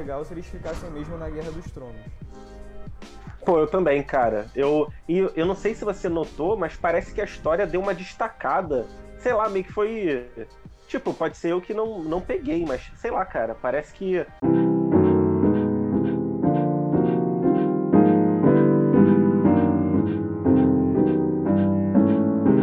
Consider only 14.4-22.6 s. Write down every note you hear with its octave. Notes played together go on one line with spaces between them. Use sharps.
C3 E3 G3
F#2 D#3 F#3 A3
B2 G#3 B3 D#4
C3 E3 G#3
D3 F3 A#3 D4
C3 F3 A#3 D#4 F#4
D#3 G3 C4 F4
G#2 F3 A#3 D#4 G#4
D3 G3 B3 E4
G#2 E3 G3 B3
F#2 D#3 F#3 A#3 D4
G#2 E3 G#3
F2 C3 D#3 G3 C4
D#3 F#3 B3 D#4 G4
G2 E3 G3
G#2 E3 A3 C#4
C3 D#3 G#3